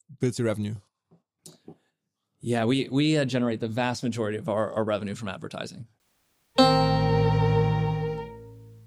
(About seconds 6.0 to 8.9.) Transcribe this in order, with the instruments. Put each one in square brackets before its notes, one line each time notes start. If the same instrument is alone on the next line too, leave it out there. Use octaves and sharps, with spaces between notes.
[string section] A1 [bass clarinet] D#3 [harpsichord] C4 [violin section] A#4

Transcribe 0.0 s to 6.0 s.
builds your revenue. Yeah, we we uh, generate the vast majority of our, our revenue from advertising.